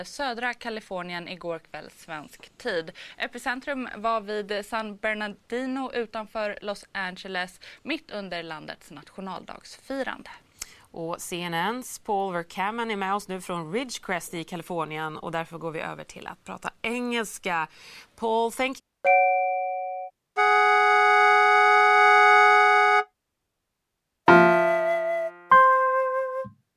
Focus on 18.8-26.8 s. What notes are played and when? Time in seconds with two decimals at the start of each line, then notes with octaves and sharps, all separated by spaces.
19.05 C#5 F#5 D7
20.37 G#4 F#5
24.28 F3 E5
25.51 C5 C6 G6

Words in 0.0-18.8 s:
södra Kalifornien igår kväll svensk tid. Epicentrum var vid San Bernardino utanför Los Angeles mitt under landets nationaldagsfirande. Och CNNs Paul Verkaman är med oss nu från Ridgecrest i Kalifornien och därför går vi över till att prata engelska. Paul, thank